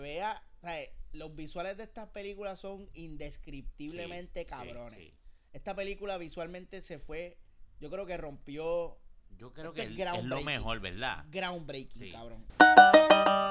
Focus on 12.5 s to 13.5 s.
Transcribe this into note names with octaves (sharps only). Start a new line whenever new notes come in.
D#4 F#5
G3 F#5
D#4 D#5
G3 D#5
G3